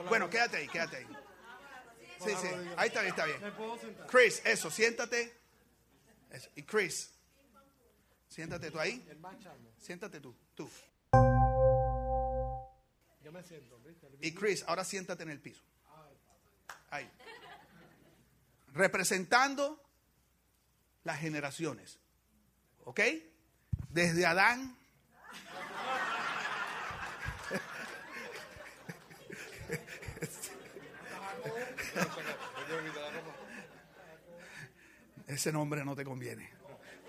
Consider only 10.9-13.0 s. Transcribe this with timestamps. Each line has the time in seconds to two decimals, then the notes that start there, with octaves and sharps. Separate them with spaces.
11.13 A1 B2 C5 G5